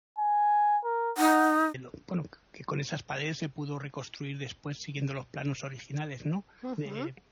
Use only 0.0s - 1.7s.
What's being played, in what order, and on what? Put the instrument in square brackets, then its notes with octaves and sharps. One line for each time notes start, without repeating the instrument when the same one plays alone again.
[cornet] G#5
A#4
[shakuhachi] D#4 [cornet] F#5